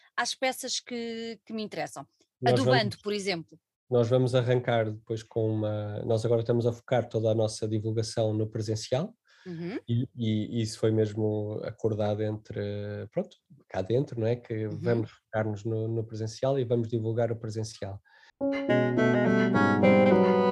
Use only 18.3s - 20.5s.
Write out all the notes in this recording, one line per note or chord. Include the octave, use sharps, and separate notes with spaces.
C#4
B2 G#3
B2 A3
G#3
G3 A3
G#2 C#4
G3 C4
C4
F#3 B3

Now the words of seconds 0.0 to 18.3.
às peças que, que me interessam? A Nós do vamos- por exemplo. Nós vamos arrancar depois com uma. Nós agora estamos a focar toda a nossa divulgação no presencial. Uhum, E, e isso foi mesmo acordado entre, pronto, cá dentro, não é? Que Uhum. vamos focar-nos no, no presencial e vamos divulgar o presencial.